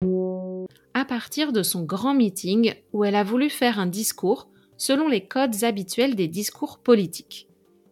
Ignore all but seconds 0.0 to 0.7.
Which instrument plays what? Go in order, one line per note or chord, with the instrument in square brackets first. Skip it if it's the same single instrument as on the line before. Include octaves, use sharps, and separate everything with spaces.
[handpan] F#3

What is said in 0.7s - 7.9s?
à partir de son grand meeting où elle a voulu faire un discours selon les codes habituels des discours politiques.